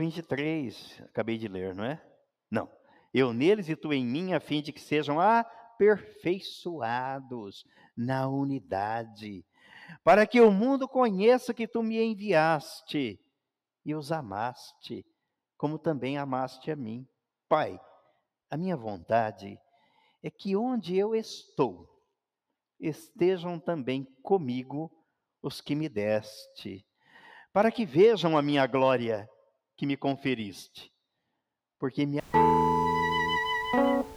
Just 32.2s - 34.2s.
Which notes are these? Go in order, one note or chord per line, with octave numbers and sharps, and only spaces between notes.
E2 A4 A5 B5
B3 C#4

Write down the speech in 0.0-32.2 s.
23, acabei de ler, não é? Não. Eu neles e tu em mim, a fim de que sejam aperfeiçoados na unidade, para que o mundo conheça que tu me enviaste e os amaste, como também amaste a mim. Pai, a minha vontade é que onde eu estou, estejam também comigo os que me deste, para que vejam a minha glória que me conferiste, porque me